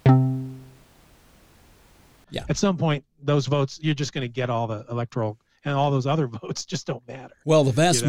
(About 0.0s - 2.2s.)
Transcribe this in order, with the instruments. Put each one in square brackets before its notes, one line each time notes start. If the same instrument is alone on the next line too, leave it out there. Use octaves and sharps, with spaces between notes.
[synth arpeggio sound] C3 C4